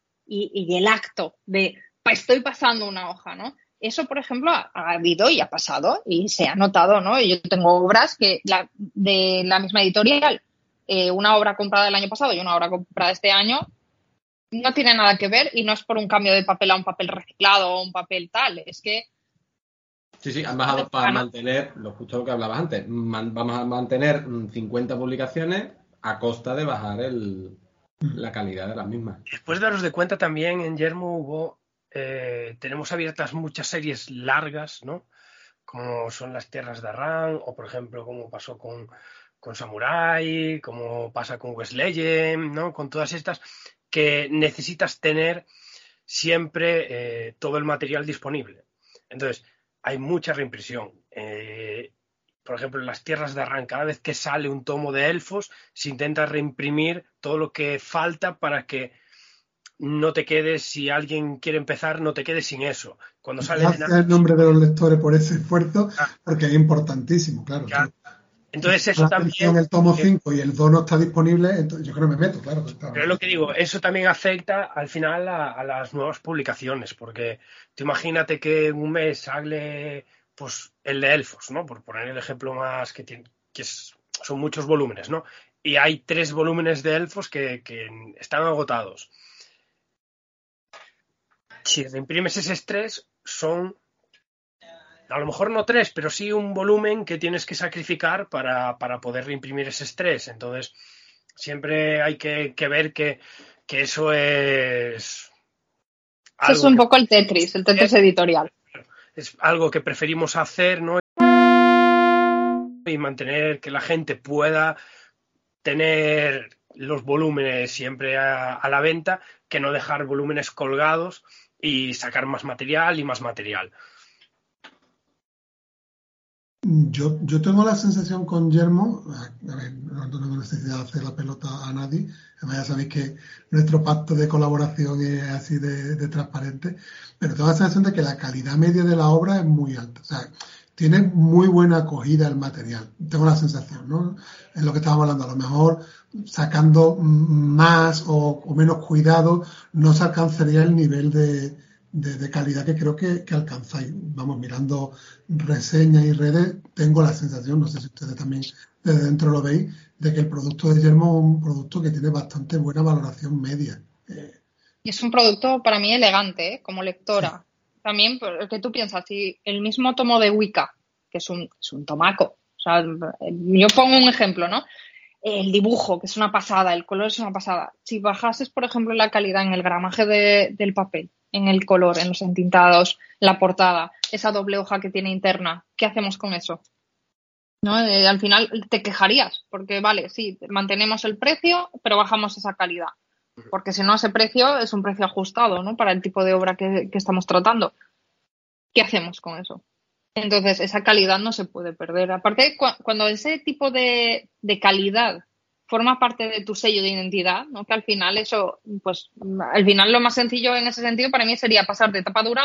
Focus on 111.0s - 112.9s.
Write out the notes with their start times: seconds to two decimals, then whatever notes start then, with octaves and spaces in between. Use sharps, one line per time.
111.20 B3 F4